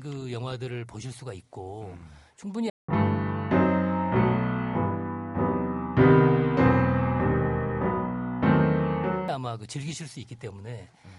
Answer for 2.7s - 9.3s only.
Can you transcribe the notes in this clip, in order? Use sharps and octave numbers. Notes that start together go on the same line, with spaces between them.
G1 G2 E3 A3
F#2 F#3 C4 D#4
B1 B2 F#3 A3
G2 E3 B3
E2 C3 F#3 B3 D#4
C2 C3 D#3 G3 B3
E1 E2 B2 F#3 C4
E1 D#2 D#3 G3 C4
B1 B2 F#3 B3
E2 D#3 F#3 A3 C4
F#3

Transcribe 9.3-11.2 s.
아마 그 즐기실 수 있기 때문에